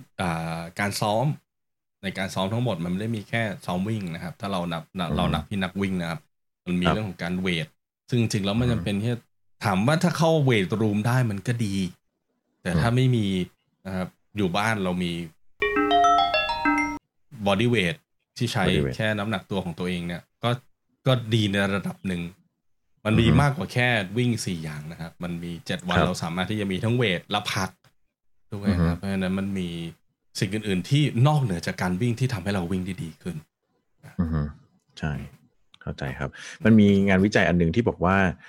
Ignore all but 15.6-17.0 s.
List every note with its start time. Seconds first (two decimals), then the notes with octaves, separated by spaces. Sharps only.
15.62 G#4
15.76 D4
15.91 F5
16.04 E6
16.18 G5
16.34 D#5
16.49 A#5
16.65 D4
16.78 C7